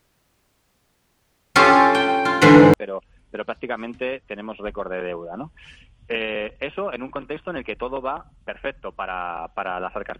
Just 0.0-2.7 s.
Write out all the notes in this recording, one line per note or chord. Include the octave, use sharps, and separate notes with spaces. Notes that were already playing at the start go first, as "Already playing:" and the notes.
C#4 F4 G4 A4 G#5 A5
G5
F4
G#2 D3 E3 G#3 C5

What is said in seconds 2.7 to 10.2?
pero, pero prácticamente tenemos récord de deuda, ¿no? Eh, eso en un contexto en el que todo va perfecto para, para las arcas